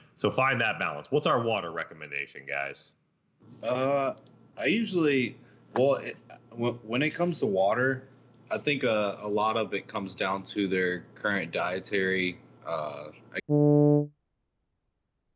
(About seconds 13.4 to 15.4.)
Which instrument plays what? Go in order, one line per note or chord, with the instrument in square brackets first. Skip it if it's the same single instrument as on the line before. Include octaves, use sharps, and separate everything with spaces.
[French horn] D3